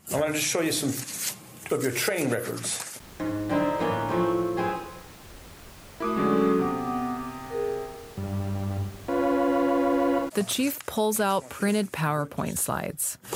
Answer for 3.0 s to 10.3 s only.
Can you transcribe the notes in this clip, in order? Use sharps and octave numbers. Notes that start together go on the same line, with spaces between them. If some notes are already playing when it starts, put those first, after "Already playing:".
G#2
D3 C4 D#4 E4
A2 E3 A#3 B3
F3 A3 C4
B3 C4 G#4
A3 E4 F#4 A#4 D6 D#6
D3 F#3 G#3 C#4 F#4 A4
C3 B3 F#5 D6
G#4 A#4
G2
C#4 F4 B4